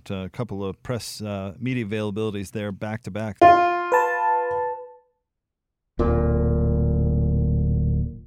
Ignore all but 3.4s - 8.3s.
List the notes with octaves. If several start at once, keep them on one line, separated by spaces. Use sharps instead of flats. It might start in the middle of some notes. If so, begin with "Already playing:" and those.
F4
B4 A5
D1 A#2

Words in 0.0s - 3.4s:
Uh, a couple of press uh, media availabilities there back to back.